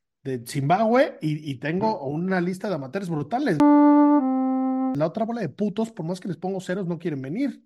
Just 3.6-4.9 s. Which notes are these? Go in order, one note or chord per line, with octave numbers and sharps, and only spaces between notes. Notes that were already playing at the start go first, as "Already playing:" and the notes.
Already playing: D4
C4